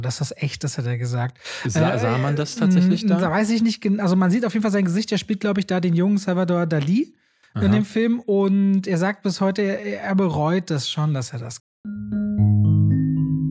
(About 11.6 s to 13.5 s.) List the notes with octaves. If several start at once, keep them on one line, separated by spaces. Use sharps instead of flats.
G#3
G#3
G#2
D#3
C4
D3